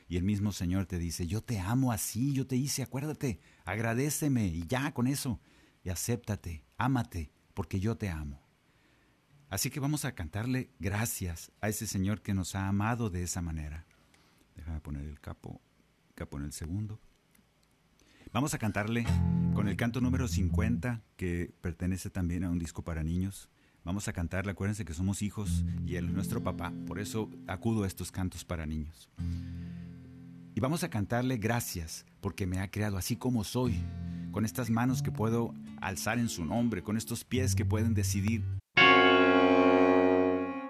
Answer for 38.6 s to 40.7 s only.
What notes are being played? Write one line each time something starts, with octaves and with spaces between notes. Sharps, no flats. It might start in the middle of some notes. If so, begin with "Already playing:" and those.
F#2 C4 C#4 F4 F#4 C#5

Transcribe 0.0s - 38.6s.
Y el mismo Señor te dice, yo te amo así, yo te hice, acuérdate, agradeceme y ya con eso. Y acéptate, ámate, porque yo te amo. Así que vamos a cantarle gracias a ese Señor que nos ha amado de esa manera. Déjame poner el capo, capo en el segundo. Vamos a cantarle con el canto número 50, que pertenece también a un disco para niños. Vamos a cantarle, acuérdense que somos hijos y él es nuestro papá, por eso acudo a estos cantos para niños. Y vamos a cantarle gracias, porque me ha creado así como soy, con estas manos que puedo alzar en su nombre, con estos pies que pueden decidir